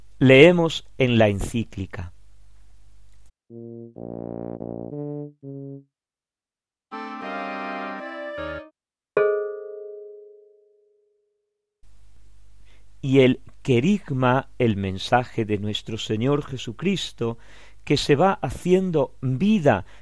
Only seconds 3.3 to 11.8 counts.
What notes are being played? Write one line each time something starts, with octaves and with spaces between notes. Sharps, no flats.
A#2
A#1
A#1
D3
C#3
A3 C4 D4 A4
F#2 G3 D4 A#4 D#5 F5
E4 D5
D#2 D#4 G#4 C#5 F6
G#4 A4 C5 D#5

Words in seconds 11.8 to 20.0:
Y el querigma, el mensaje de nuestro Señor Jesucristo, que se va haciendo vida